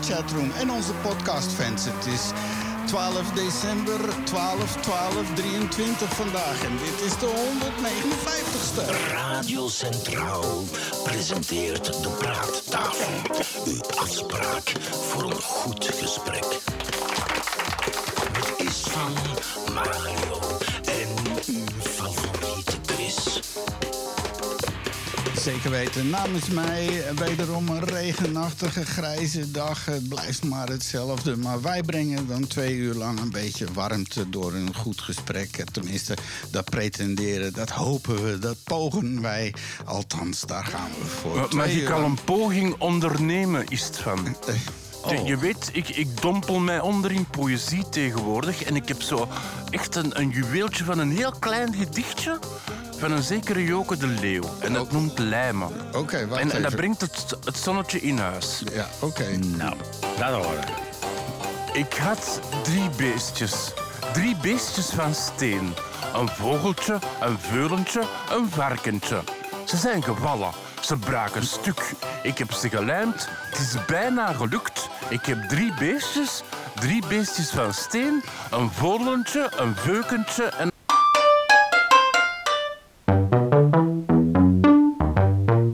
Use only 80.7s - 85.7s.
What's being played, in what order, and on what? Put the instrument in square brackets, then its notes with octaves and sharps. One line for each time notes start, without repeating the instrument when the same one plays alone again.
[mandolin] D6
D5
G#5
F5
C5
F5
D5
[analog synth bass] G2
B2
D3
E3
E2
F#2
D4
D#2
G2
A#2